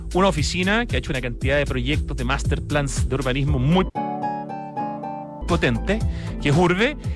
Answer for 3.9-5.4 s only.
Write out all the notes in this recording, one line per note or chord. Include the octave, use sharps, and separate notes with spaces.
D3 F#3 A3 F#5 G#5
G#5 A#5
G5 A5
F2 D3 F3 A3 G#5 A#5
G5 A5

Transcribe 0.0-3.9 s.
una oficina que ha hecho una cantidad de proyectos de master plans de urbanismo muy